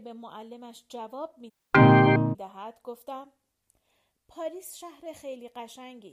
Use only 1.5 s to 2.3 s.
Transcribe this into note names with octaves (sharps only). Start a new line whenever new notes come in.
A#2 D3 G#3 C4 D#4 G4 G5 C6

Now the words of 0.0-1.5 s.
به معلمش جواب می